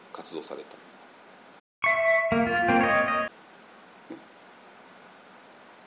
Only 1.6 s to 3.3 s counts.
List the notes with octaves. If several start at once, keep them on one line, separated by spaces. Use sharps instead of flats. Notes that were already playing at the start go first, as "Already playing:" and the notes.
E5 C#6
A#3
F4
A#3 C4
C#5 D#5
D#5